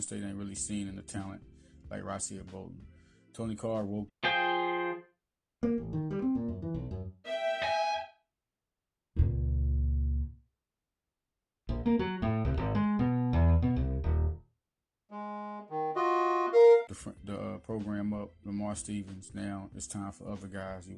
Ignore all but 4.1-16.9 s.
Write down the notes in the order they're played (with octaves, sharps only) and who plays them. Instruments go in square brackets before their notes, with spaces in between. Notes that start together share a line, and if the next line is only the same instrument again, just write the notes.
[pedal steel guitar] F3 F4 G#4 G5
[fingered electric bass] A#3
A1
D#3
G3
C4
A#2
F#2
E3
B1
F#2
[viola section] E5 G5
[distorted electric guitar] G#5
[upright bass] C#2 A#2
[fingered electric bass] A#1
A#3
F#3
A2
C2
G#1
G#3
B2
E2
B2
C2
D#1
[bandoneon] G#3
D#3
F4 F#4 D#5
[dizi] A#4 [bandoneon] F5